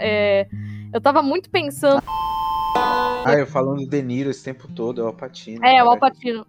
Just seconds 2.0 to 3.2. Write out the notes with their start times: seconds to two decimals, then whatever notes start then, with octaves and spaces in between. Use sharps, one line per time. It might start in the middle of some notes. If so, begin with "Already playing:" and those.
2.07 A5 C6
2.75 B3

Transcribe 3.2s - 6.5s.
Ah, eu falando do De Niro esse tempo todo, é o Alpatino. É, cara. o Alpatino.